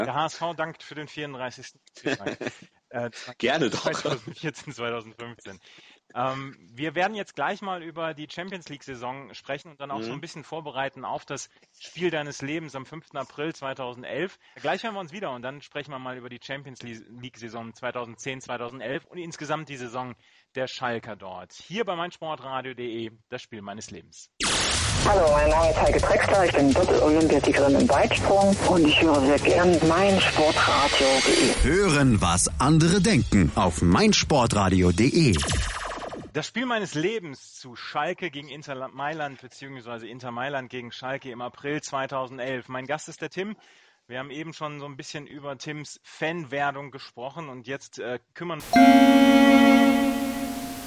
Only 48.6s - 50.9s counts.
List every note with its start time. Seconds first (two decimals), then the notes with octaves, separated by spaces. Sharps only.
48.73 A#3 C4 C#4 F5